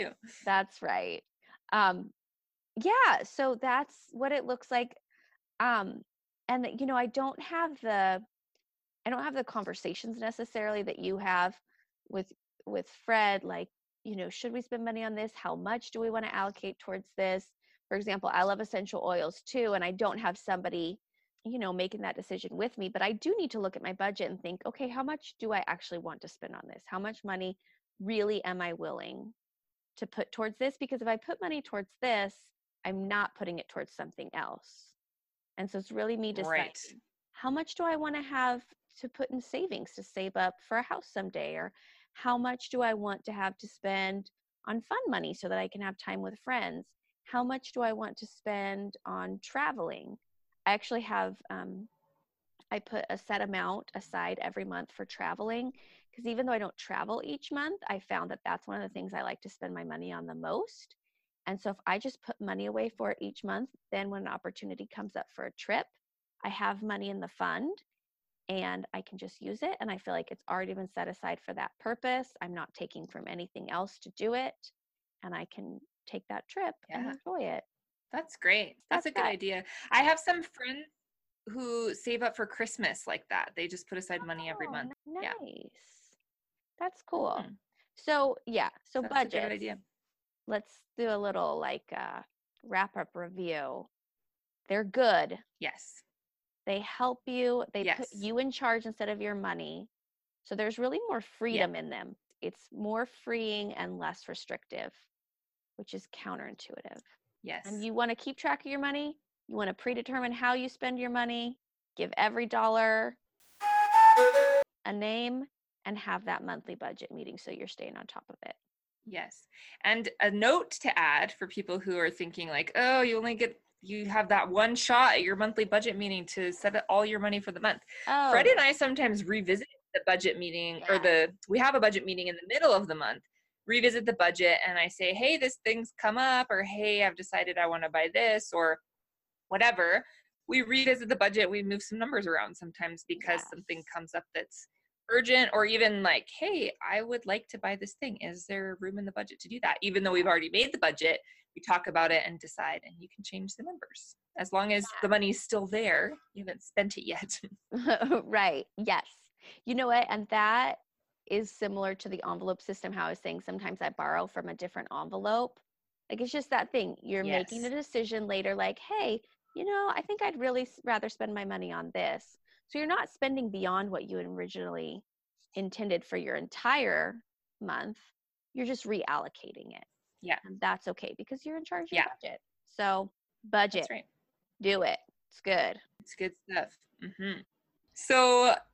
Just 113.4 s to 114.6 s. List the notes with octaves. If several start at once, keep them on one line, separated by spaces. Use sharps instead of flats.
G#5
A5
B4
C#5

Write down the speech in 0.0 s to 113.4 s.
for you. That's right. Um, yeah, so that's what it looks like. Um, and you know, I don't have the I don't have the conversations necessarily that you have with with Fred, like, you know, should we spend money on this? How much do we want to allocate towards this? For example, I love essential oils too, and I don't have somebody you know making that decision with me but i do need to look at my budget and think okay how much do i actually want to spend on this? How much money really am i willing to put towards this? Because if i put money towards this i'm not putting it towards something else. And so it's really me deciding right. how much do i want to have to put in savings to save up for a house someday? Or how much do i want to have to spend on fun money so that i can have time with friends? How much do i want to spend on traveling I actually have um, I put a set amount aside every month for traveling because even though I don't travel each month, I found that that's one of the things I like to spend my money on the most. And so if I just put money away for it each month, then when an opportunity comes up for a trip, I have money in the fund and I can just use it. And I feel like it's already been set aside for that purpose. I'm not taking from anything else to do it. And I can take that trip yeah. and enjoy it. That's great. That's, That's a good that. idea. I have some friends who save up for Christmas like that. They just put aside money every oh, month. Nice. Yeah. That's cool. Mm-hmm. So yeah, so That's budget. good idea. Let's do a little like uh, wrap up review. They're good. Yes. They help you. They yes. put you in charge instead of your money. So there's really more freedom yeah. in them. It's more freeing and less restrictive, which is counterintuitive. Yes. And you want to keep track of your money. You want to predetermine how you spend your money, give every dollar